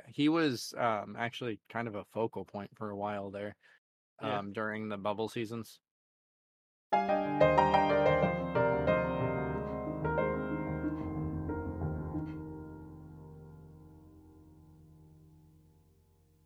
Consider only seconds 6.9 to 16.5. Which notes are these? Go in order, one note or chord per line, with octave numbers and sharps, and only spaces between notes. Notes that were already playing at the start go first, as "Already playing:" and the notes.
G3 F5 G#5
D4 D#5 G5
D3
D#2 C5 D#5
G3 G5 A#5
D4 G5 A#5
D3 A#4 D5
D#2 C5
F3 C5
C4
C3 A#4 D5
D2
F3 C5 D#5
C4
C3
D2
G#3
C4
D#3
D#2 A#4
G#3 C5
C4
D#3
D#2
D#3
F1
D#2
F1
D#3 A#4
F1
D#2
F1
D#3